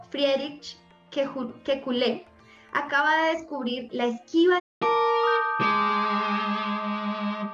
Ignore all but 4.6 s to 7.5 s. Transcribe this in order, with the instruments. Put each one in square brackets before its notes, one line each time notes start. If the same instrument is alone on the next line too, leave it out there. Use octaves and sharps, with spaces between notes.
[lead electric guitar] A#4 [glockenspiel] A5 D6 D7
[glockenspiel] D#6 G6
[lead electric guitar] G#3 [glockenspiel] D6